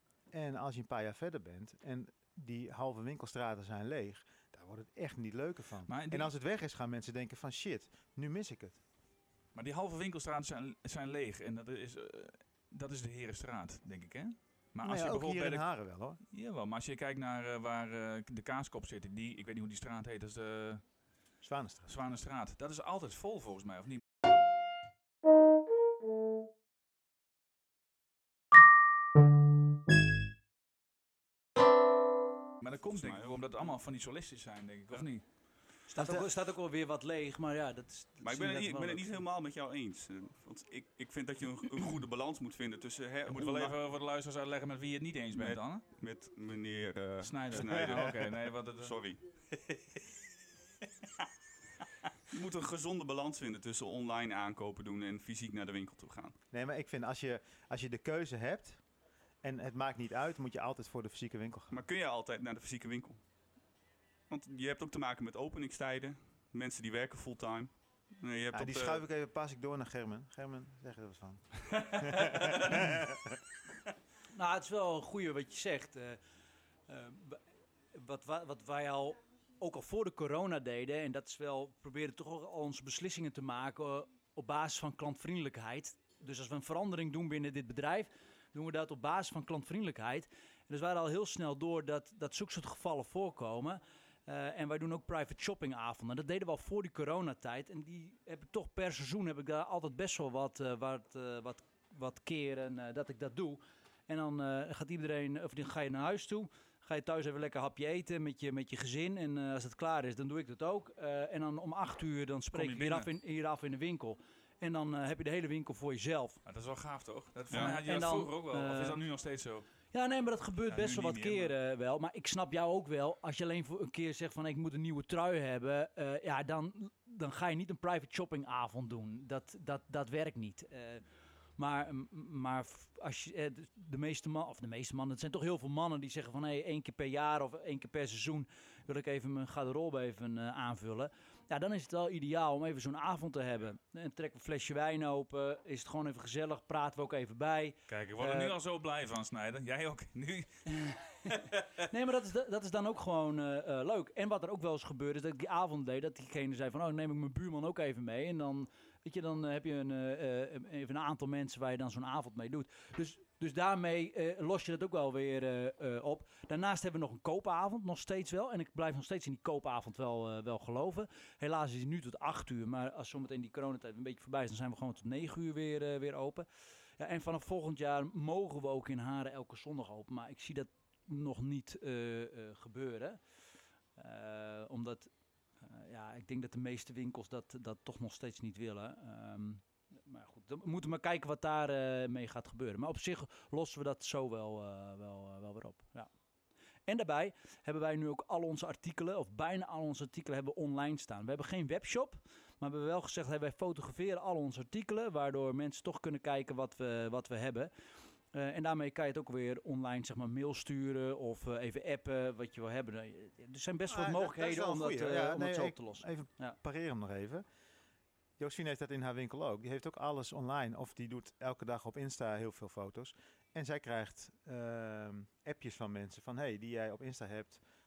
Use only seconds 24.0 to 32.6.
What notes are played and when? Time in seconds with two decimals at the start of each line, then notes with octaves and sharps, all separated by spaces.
24.24 F5
25.24 D#4
25.69 A#4
26.03 A3
28.52 D6 A#6
29.15 D3
29.87 G#1 G#6 E7
31.56 C4 D4 B4 E5 B5